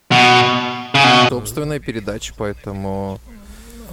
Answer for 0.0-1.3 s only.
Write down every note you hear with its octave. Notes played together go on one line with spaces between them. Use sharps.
B2
C#3
B2